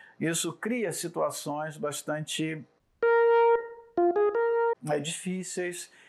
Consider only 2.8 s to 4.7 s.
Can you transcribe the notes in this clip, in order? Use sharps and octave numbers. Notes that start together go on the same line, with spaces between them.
A#4
F4
G#4
A#4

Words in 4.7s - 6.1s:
é, difíceis,